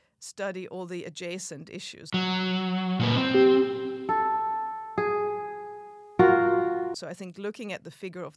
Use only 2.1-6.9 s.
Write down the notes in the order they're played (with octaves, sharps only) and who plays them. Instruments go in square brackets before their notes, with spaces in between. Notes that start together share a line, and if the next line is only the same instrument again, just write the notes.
[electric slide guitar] F#3
A#2 A#3 B4
C4
[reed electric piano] G4
[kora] A4
G#4
F4 F#4 A#4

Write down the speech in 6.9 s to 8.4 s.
So I think looking at the figure of